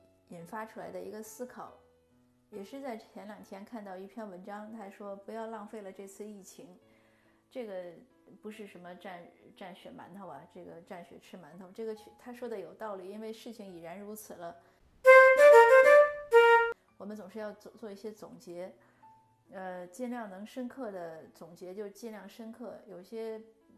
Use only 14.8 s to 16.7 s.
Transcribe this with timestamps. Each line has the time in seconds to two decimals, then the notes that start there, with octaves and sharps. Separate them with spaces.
15.05 C5
15.37 D5
15.52 A#4
15.69 C5
15.84 D5
16.32 A#4